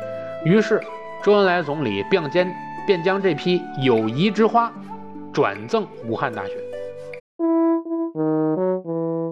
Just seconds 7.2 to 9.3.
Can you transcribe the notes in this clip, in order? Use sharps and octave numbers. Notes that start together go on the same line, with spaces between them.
E4
E4
D#3
F#3
E3